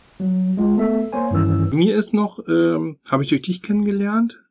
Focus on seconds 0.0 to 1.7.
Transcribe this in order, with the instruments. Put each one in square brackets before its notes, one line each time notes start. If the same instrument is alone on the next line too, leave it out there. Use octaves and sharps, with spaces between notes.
[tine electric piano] F#3
G#3 F4
A3 B3 A4 E5
A#3 C5 C#5 G#5
G2 D#3 E3 C#4 E6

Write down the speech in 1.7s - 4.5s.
mir ist noch, ähm, habe ich durch dich kennengelernt,